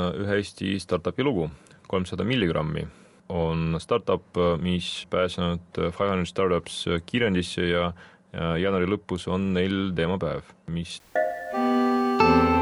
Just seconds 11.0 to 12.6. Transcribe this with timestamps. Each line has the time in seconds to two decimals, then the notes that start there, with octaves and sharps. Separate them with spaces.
11.15 C5 D#5 F5
11.53 B3 G4
12.20 E2 C4 A4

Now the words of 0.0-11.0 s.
ühe Eesti startup'i lugu kolmsada milligrammi on startup, mis pääsenud Five Hundred Startups kirjandisse ja ja jaanuari lõpus on neil teemapäev, mis